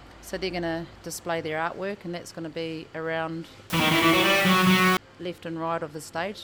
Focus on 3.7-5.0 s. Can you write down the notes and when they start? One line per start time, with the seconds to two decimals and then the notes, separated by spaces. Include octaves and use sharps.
3.74 E3
3.80 D#3
3.91 E3
4.02 E3
4.13 F#3
4.24 G3
4.45 F#3
4.67 F#3